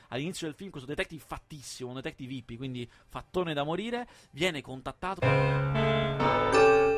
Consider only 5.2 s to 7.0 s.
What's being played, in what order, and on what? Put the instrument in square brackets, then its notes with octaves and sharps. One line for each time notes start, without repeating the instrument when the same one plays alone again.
[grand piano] C#2 [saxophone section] B3 C4 C5
[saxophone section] D3 G#3 A3
[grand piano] A1 B3 A#5 [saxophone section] D2 A4
[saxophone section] C3 C#4 [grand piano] G4 [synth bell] A4 D6 G6